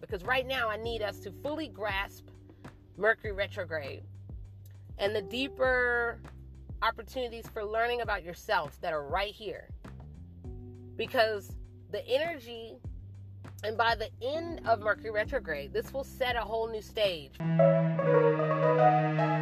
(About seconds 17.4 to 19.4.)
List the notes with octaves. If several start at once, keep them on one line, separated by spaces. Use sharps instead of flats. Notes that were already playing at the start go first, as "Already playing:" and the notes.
Already playing: E3
C#5 E5
D#3 C#5
B4
A#4 C#5
D#5
C#5
B4 D#5
D#5 F#5
E5 G#5